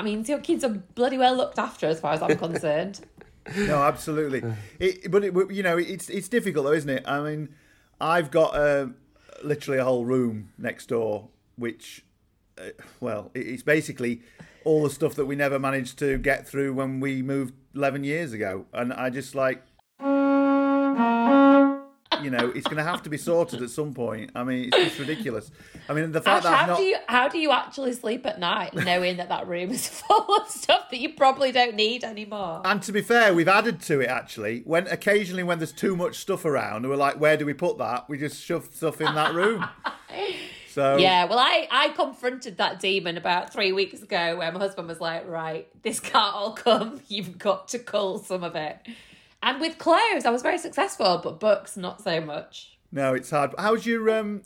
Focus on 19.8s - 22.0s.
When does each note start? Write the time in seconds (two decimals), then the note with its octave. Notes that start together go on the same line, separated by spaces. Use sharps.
20.02 C#4
20.96 A#3
21.27 C#4